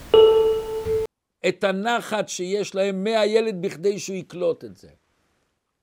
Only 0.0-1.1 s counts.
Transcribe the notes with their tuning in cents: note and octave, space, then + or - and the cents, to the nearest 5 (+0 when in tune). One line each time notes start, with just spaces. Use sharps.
A4 +5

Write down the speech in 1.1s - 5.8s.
את הנחת שיש להם מהילד בכדי שהוא יקלוט את זה.